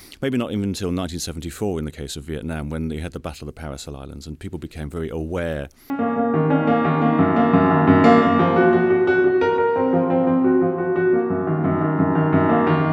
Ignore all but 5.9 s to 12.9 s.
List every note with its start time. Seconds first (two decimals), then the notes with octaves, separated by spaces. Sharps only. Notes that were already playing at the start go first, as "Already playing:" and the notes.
Already playing: C#4
5.99 A#3
6.16 A#3
6.34 D#3
6.50 C#4
6.67 A#3
6.85 D#3
7.02 A#3
7.19 F#2
7.36 A#3
7.53 F#2
7.70 D#3
7.87 F#2
8.04 A#3
8.22 A#3
8.39 F3
8.56 F#4
8.73 F#4
8.90 F#4
9.07 F#4
9.24 F#4
9.41 A#4
9.58 A#4
9.76 C4
9.93 F3
10.10 C4
10.27 C4
10.44 F#4
10.61 F3
10.78 F#4
10.96 F#4
11.13 A#3
11.30 F#2
11.47 D#3
11.64 F#2
11.81 D#3
11.99 F#2
12.15 D#3
12.33 F#2
12.49 A#3
12.67 D#3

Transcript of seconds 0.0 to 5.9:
maybe not even until 1974 in the case of Vietnam, when they had the Battle of the Paracel Islands, and people became very aware